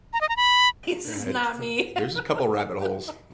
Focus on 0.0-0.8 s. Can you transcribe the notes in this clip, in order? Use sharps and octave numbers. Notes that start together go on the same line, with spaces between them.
A#5
D#5
A#5
B5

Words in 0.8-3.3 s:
This is not me. There's a couple rabbit holes